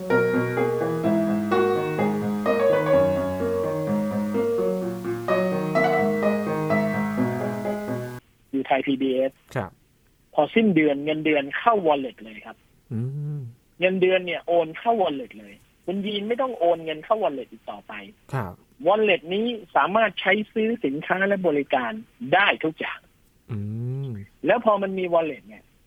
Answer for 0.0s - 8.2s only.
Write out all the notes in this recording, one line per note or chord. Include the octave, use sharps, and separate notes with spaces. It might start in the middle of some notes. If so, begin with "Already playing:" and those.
Already playing: F#3
B2 A#4
B2
A#3 G#4
E3
G#2 E4
G#2
A#3 F#4
D#3
G#2 G#4
G#2
A#3 D#5
C#5
D#3 B4
C#5
F#2
F#2
A#3
D#3
G#2
G#2
A#3
F#3
A#2
A#2
F#3 D#5
D#3
A#3 E5
F#5
E5
G#2
G#3 D#5
D#3
G#2 E5
G#2
B2
G#3
G#3
B2